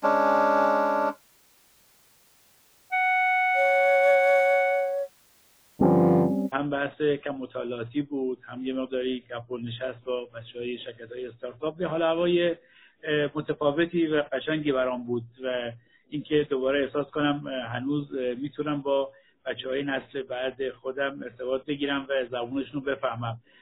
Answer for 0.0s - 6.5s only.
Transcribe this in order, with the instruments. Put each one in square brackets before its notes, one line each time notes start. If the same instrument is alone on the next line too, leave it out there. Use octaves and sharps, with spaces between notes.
[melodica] G#3 C#4 D4
[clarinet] F#5
[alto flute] C#5
[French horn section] G2 D3 F3 [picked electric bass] G3 C4 C#4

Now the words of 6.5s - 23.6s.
هم بحث کم مطالعاتی بود هم یه مقداری کپول نشست با بچه های شرکت های استارتاپ. به حال هوای متفاوتی و قشنگی برام بود و اینکه دوباره احساس کنم هنوز می‌تونم با بچه های نسل بعد خودم ارتباط بگیرم و زبونشون رو بفهمم.